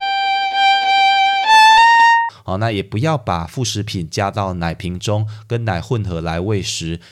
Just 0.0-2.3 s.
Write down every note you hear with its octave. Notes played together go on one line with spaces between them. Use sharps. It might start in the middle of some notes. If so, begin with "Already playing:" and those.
Already playing: G5
G5
G5
A5
A#5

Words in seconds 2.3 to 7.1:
好，那也不要把副食品加到奶瓶中，跟奶混合来喂食。